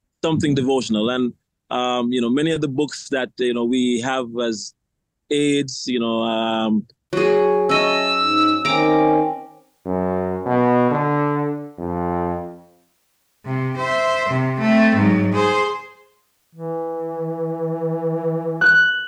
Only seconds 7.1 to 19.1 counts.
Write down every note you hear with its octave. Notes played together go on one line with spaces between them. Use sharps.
F#3 G#4
C#4 D#5 E5 A5 E6
G#2
D#3 C4 C#4 A#5 D6
F#2
B2
D3
F2
C3
C5 E5
C3
A3 C4
G#2 F#3
G#4 C5
E3
F#6